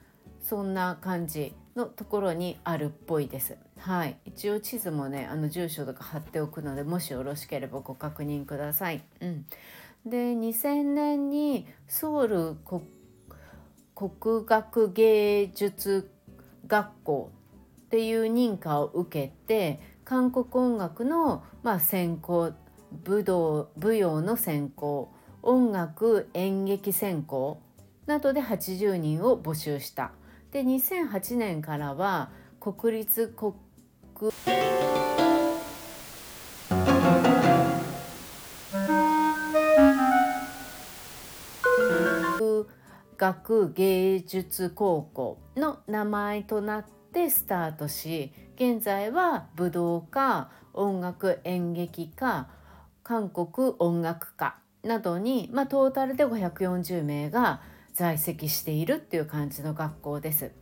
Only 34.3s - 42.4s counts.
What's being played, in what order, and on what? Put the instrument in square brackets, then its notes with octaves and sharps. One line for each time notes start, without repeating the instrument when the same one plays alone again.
[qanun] F#4 G4 C5 C#5
A4
D4
D5
D4 E4 F5
[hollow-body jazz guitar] F#2
E2 F3 C#4 D5 G#5
E3 F3 C4
B3 C#4 B4 E5 A#5
F2 C#3 E3 F#3 F5
[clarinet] G3
D#4
D#5
C#4
C4
F#5
[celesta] B4 F#6 [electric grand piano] C6
[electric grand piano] A3 C5 F6
F3 F#3 E4
E4 C#5 G6
C6 F6 A6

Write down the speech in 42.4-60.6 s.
学芸術高校の名前となってスタートし現在は武道家音楽演劇家 韓国音楽家などに、まあ、トータルで540名が 在籍しているっていう感じの学校です。